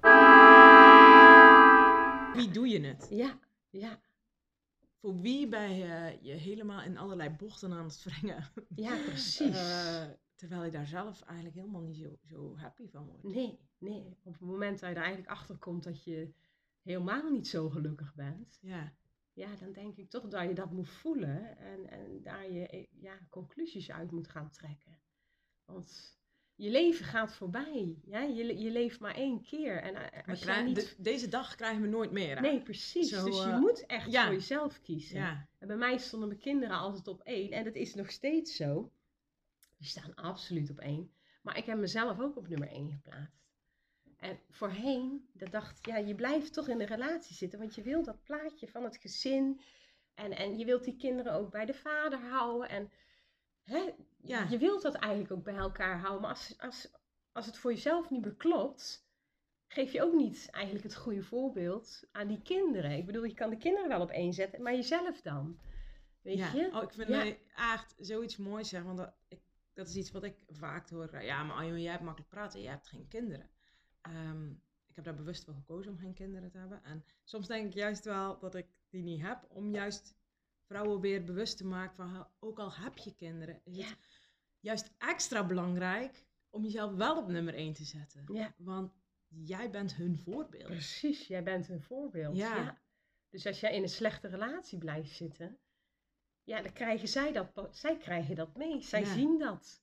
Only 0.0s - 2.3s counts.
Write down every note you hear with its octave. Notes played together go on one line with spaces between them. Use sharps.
A3 C4 C#4 E4 G4 G#4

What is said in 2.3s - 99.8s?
wie doe je het? Ja, ja, Voor wie ben je je helemaal in allerlei bochten aan het wringen? ja, precies. Eh, terwijl je daar zelf eigenlijk helemaal niet zo, zo happy van wordt. Nee, nee. Op het moment dat je er eigenlijk achter komt dat je helemaal niet zo gelukkig bent, Ja, ja, dan denk ik toch dat je dat moet voelen en, en daar je eh, ja, conclusies uit moet gaan trekken. Want je leven gaat voorbij. Ja? Je, je leeft maar één keer. En eh, als niet... de- deze dag krijgen we nooit meer. hè? Nee, precies. Zo, dus je eh, moet echt ja. voor jezelf kiezen. Ja, En bij mij stonden mijn kinderen altijd op één. En dat is nog steeds zo. Die staan absoluut op één. Maar ik heb mezelf ook op nummer één geplaatst. En voorheen, dat dacht ja, je blijft toch in de relatie zitten. Want je wil dat plaatje van het gezin. En, en je wilt die kinderen ook bij de vader houden. En hè, Ja. je wilt dat eigenlijk ook bij elkaar houden. Maar als, als, als het voor jezelf niet meer klopt, geef je ook niet eigenlijk het goede voorbeeld aan die kinderen. Ik bedoel, je kan de kinderen wel op één zetten, maar jezelf dan. Weet ja. je? Oh, ik vind Ja. het echt zoiets moois zeg, want dat, ik, dat is iets wat ik vaak hoor. Ja, maar Arjo, jij hebt makkelijk praten, jij hebt geen kinderen. Ehm, ik heb daar bewust voor gekozen om geen kinderen te hebben. En soms denk ik juist wel dat ik die niet heb, om juist vrouwen weer bewust te maken van, ook al heb je kinderen, is het juist extra belangrijk om jezelf wel op nummer 1 te zetten. Ja. Want jij bent hun voorbeeld. Precies, jij bent een voorbeeld. Ja. Dus als jij in een slechte relatie blijft zitten, ja, dan krijgen zij dat, zij krijgen dat mee. Zij zien dat.